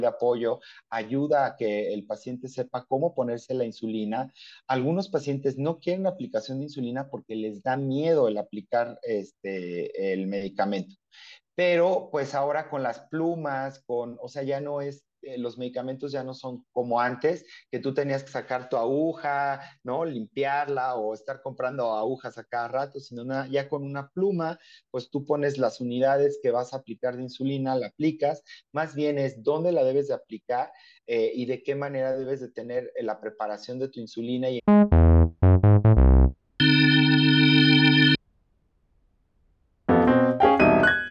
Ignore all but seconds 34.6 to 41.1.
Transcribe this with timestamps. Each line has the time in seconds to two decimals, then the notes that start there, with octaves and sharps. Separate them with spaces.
34.68 G#3
34.92 E2
35.42 F#2
35.63 G#2
35.84 A2
35.97 C2
36.60 D3 C4 D#4
39.89 A1 F2 B3 A4 F5
40.07 B2 C4
40.40 C#4 G#4 F5 G5
40.59 E1 C2 D#4 E5 D#7
40.83 F#6 G#6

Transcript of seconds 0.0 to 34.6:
de apoyo, ayuda a que el paciente sepa cómo ponerse la insulina. Algunos pacientes no quieren la aplicación de insulina porque les da miedo el aplicar este, el medicamento. Pero pues ahora con las plumas, con, o sea, ya no es eh, los medicamentos ya no son como antes, que tú tenías que sacar tu aguja, ¿no? Limpiarla o estar comprando agujas a cada rato, sino ya con una pluma, pues tú pones las unidades que vas a aplicar de insulina, la aplicas, más bien es dónde la debes de aplicar eh, y de qué manera debes de tener eh, la preparación de tu insulina y